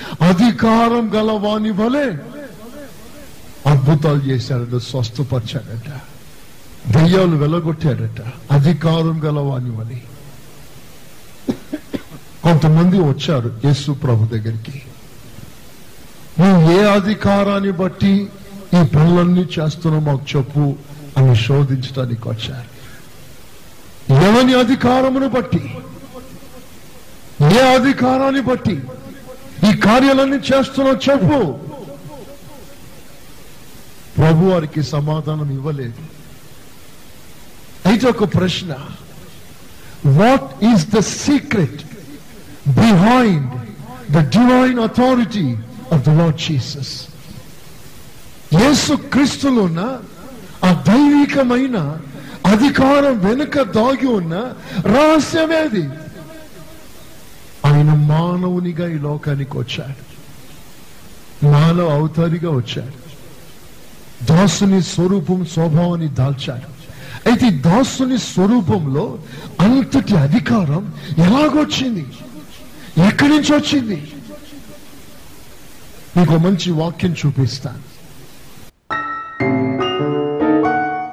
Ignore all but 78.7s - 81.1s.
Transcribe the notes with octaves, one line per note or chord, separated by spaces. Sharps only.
E6 A#6
A1 C3 C7
F#4 D#6 F7
D3
A#3 D#4 A4 A#4
F#5 C#6